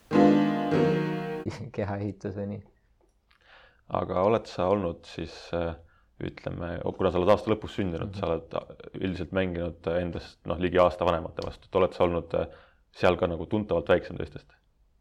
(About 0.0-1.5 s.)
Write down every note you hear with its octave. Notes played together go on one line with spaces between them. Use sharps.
D#3 G#3 B3 D4 F4
D#3 F#3 A#3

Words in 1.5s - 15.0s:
kehaehitus või nii aga oled sa olnud siis ütleme, kuna sa oled aasta lõpus sündinud mm, -hmm. sa oled üldiselt mänginud endast noh, ligi aasta vanemate vastu, et oled sa olnud seal ka nagu tuntavalt väiksem teistest?